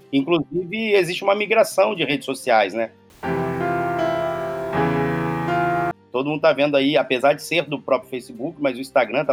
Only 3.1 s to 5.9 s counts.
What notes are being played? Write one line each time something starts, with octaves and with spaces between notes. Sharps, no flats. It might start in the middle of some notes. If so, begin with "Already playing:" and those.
F2 C3 E3 G4
F4
E4
E2 C#3 E3
F4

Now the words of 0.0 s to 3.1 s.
Inclusive, existe uma migração de redes sociais, né?